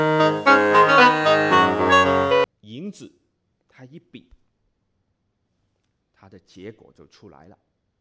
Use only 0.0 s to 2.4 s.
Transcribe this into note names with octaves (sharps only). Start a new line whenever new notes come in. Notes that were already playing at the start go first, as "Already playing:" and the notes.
Already playing: D#3
G#2 D#4
G#2 C#4
D#3 G#3
C#4
D#3 B3
G#2 D#4
F#2 F#4
F#2
C#5
C#3
B4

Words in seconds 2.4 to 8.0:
银子他一比，他的结果就出来了，